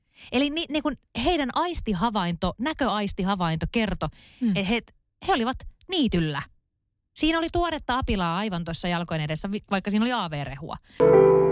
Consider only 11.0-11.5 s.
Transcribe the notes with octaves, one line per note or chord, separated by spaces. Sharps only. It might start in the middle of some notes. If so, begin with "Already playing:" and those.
Already playing: C#2 C#3 E3 A4 B4
G4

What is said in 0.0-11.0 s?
Eli ni, niin kuin heidän aistihavainto, näköaistihavainto kertoi, hmm. että he, he olivat niityllä. Siinä oli tuoretta apilaa aivan tuossa jalkojen edessä, vaikka siinä oli AV-rehua.